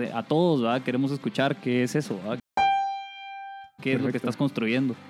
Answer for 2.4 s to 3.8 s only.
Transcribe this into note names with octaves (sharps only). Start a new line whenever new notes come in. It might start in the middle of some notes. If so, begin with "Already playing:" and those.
G5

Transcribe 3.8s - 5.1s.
qué es lo que estás construyendo.